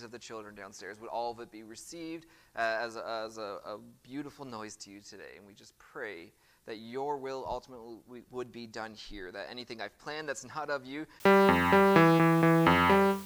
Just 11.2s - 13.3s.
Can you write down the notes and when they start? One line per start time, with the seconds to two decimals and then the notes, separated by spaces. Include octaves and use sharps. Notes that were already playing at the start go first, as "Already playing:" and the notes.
11.25 G3
11.48 F2
11.72 G3
11.96 E3
12.20 E3
12.43 E3
12.66 F2
12.90 G3